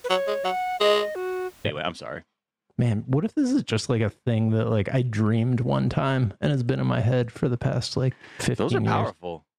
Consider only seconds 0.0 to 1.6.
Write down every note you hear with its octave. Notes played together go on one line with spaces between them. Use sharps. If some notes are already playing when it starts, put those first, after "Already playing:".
B4
F#3 C#5
G#3
F#3 F#5
G#3 D#5
F#4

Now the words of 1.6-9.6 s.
Anyway, I'm sorry. Man what if this is just like a thing that like i dreamed one time and has been in my head for the past like 15 Those are years powerful.